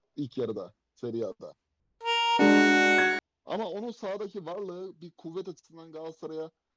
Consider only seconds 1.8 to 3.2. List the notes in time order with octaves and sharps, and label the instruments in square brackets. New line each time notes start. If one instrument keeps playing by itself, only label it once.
[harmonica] A#4
[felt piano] G#3 D4 [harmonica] F#4
[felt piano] G#6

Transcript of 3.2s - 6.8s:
Ama onun sahadaki varlığı bir kuvvet açısından Galatasaray'a